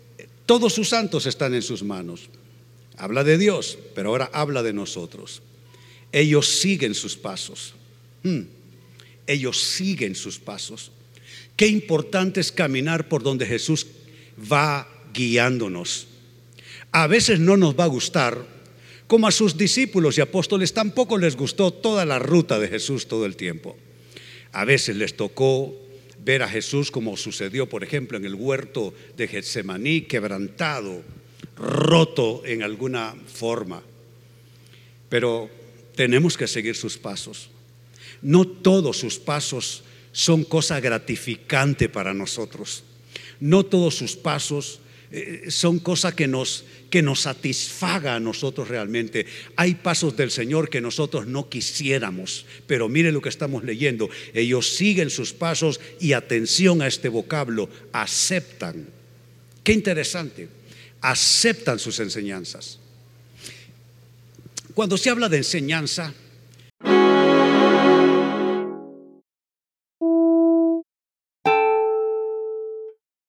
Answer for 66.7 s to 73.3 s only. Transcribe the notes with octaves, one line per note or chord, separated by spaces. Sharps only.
E3 G#3 C#4 F#4
E4
A4 G5